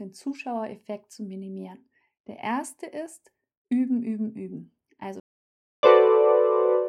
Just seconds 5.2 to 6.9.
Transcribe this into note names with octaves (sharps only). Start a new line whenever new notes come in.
F#4 A4 B4 C5 D5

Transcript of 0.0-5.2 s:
den Zuschauereffekt zu minimieren. Der erste ist üben, üben, üben. Also